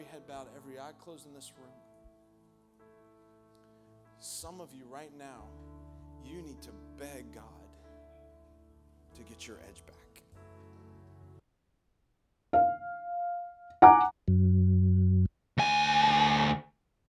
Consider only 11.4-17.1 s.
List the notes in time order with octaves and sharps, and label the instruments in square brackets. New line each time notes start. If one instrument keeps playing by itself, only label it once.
[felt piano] F5
F#5 G#5 A#5 D6
[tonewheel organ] F#2
[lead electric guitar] D2 G#5